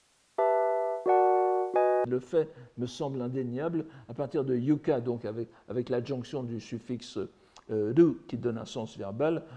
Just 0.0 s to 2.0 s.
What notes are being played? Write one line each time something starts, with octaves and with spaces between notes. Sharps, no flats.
G4 B4 E5 A5
F#4 A#4 D5 F#5 A5
F#4 B4 D#5 G#5